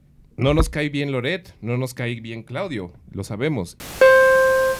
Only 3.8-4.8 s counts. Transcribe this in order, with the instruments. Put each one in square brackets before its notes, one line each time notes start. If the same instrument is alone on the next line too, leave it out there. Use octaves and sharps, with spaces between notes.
[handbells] C5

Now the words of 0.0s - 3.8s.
no nos cae bien Loret, no nos cae bien Claudio, lo sabemos.